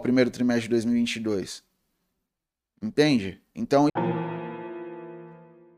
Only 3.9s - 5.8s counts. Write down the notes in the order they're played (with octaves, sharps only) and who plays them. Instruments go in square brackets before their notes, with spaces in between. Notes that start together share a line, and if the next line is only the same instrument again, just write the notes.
[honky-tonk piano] E3 F3 A#3